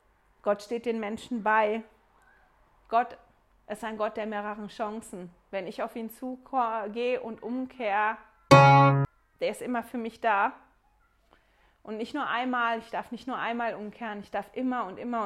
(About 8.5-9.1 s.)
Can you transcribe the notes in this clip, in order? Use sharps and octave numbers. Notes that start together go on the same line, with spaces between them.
C#3 C#4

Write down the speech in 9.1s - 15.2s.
der ist immer für mich da. Und nicht nur einmal, ich darf nicht nur einmal umkehren, ich darf immer und immer